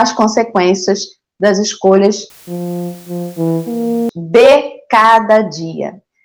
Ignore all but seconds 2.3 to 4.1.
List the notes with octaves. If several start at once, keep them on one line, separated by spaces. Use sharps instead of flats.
F3
F3
E3
A#3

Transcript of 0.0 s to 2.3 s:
as consequências das escolhas